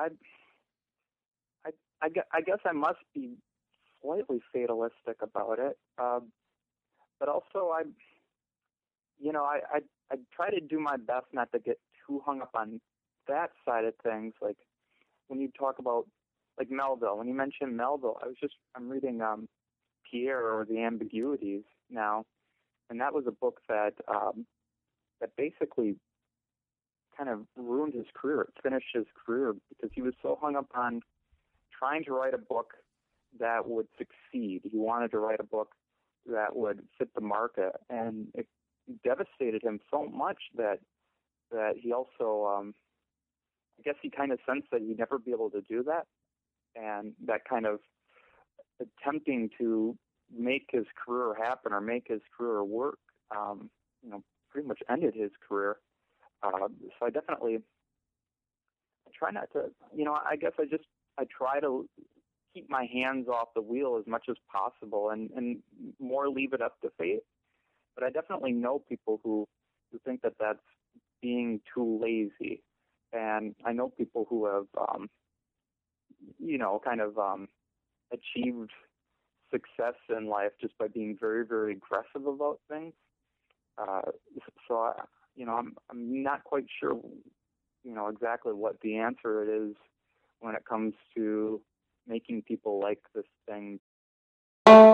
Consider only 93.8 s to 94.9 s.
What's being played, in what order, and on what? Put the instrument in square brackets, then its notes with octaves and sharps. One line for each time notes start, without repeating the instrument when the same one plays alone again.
[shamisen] A3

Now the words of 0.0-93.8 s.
I, I, I, I guess I must be slightly fatalistic about it. Um, but also, I, you know, I, I, I try to do my best not to get too hung up on that side of things. Like when you talk about like Melville, when you mentioned Melville, I was just I'm reading um, Pierre or the Ambiguities now, and that was a book that um, that basically kind of ruined his career. It finished his career because he was so hung up on trying to write a book that would succeed. He wanted to write a book that would fit the market, and it devastated him so much that that he also, um, I guess, he kind of sensed that he'd never be able to do that, and that kind of attempting to make his career happen or make his career work, um, you know, pretty much ended his career. Uh, so I definitely I try not to, you know, I guess I just I try to keep my hands off the wheel as much as possible and and more leave it up to fate. But I definitely know people who who think that that's being too lazy, and I know people who have, um, you know, kind of um, achieved success in life just by being very very aggressive about things. Uh, so I, you know, I'm I'm not quite sure, you know, exactly what the answer it is when it comes to making people like this thing